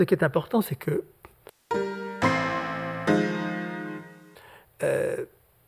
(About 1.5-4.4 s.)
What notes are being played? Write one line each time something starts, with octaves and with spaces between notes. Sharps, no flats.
G3 A#4
A1 C4 C6 C7
D#3 F3 G#3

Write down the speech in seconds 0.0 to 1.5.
qui est important, c'est que,